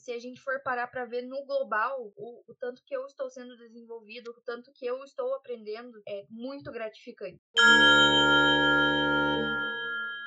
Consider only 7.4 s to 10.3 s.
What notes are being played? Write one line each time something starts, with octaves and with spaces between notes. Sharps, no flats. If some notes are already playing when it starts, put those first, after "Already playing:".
D2 A#4 F6 G#6 G7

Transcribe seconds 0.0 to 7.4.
Se a gente for parar para ver no global o, o tanto que eu estou sendo desenvolvido, o tanto que eu estou aprendendo, é muito gratificante.